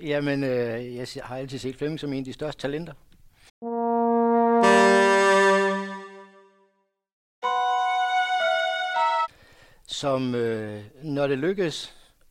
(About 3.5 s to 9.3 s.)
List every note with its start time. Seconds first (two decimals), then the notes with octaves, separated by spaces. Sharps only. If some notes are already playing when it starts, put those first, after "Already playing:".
3.63 A#3
4.63 G3
7.43 B4 F#5 B5 C6
8.40 E5 F6
8.96 E5 A#5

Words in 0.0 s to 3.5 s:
Jamen, øh, jeg har altid set Flemming som en af de største talenter,